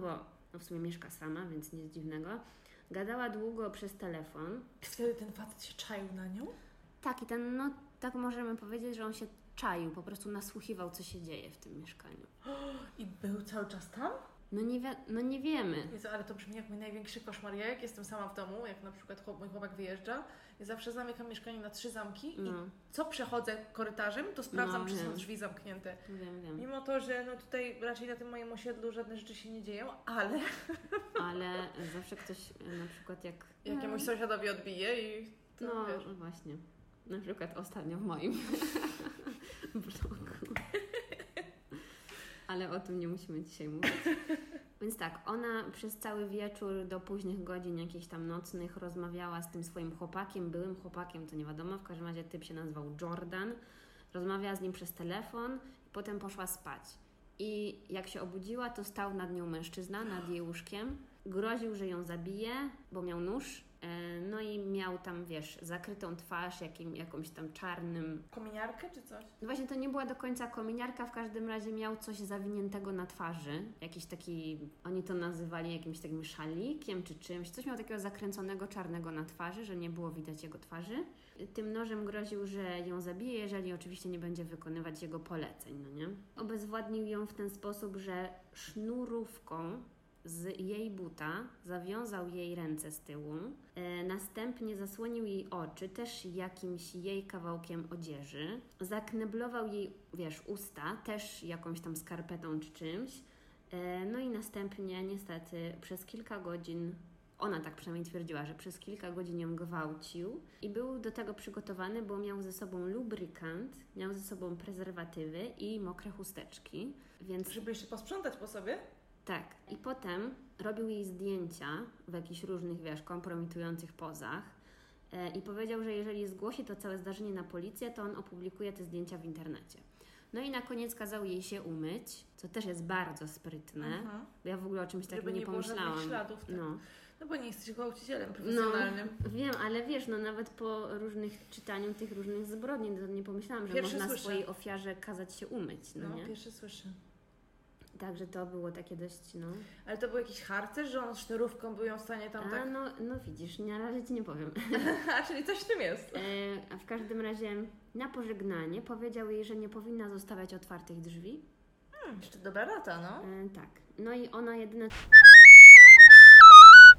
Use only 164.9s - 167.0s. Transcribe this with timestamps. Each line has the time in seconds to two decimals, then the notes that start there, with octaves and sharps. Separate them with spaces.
165.13 A6
165.23 G#6
165.34 A#6
165.45 C#7
165.77 B6
165.87 C7
165.98 A#6
166.09 A6
166.41 E6
166.51 D#6
166.62 E6
166.73 F#6